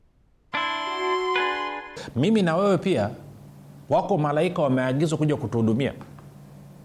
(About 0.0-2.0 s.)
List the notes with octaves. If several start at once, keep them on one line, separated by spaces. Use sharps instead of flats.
D4 E4 C6
F#4
D4 G#4 B4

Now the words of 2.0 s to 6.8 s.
mimi na wewe pia wako malaika wameagizwa kuja kutuhudumia.